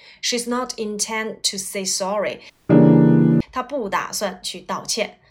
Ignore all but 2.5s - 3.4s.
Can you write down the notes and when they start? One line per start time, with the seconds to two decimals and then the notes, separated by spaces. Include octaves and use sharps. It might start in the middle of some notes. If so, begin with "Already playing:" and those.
2.69 C#3 E3 G3 A#3 D4